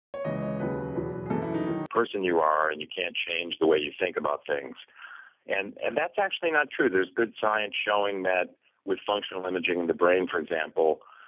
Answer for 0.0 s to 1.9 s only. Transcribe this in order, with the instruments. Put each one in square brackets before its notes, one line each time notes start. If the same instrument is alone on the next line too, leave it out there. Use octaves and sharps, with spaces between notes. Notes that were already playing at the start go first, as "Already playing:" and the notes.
[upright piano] C#5
C#2 C#3 E3 D#5
C#5
D#2 C#3 F#3 B4
E2 B2 F#3
G#4
F#2 E3 A4
E4
D#4
D#3 F#3